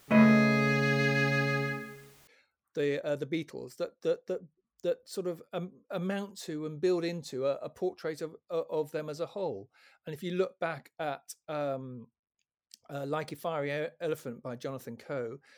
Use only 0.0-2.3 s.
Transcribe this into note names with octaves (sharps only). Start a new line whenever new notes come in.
C#3 A3 G#4 B4 D#5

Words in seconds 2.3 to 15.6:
the uh, the Beatles that that that that sort of um, amount to and build into a, a, portrait of of them as a whole. And if you look back at um, uh, Like a Fiery Elephant by Jonathan Coe,